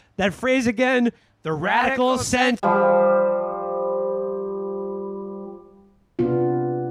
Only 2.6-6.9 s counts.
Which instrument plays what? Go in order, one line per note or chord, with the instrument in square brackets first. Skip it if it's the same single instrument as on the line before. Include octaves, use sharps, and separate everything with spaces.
[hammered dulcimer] F3 G3
[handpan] C3 B3 D4 F4